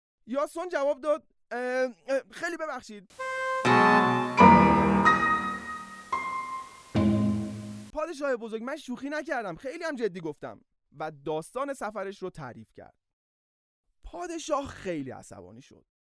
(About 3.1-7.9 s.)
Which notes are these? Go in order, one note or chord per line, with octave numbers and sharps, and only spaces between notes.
C5
B2 F#3 G#3 A5
D#1 C2 A#5 B5 D7
D#6 A#6
C6
F2 A2 G#3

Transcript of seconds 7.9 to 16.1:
پادشاه بزرگ من شوخی نکردم. خیلی هم جدی گفتم. و داستان سفرش رو تعریف کرد. پادشاه خیلی عصبانی شد.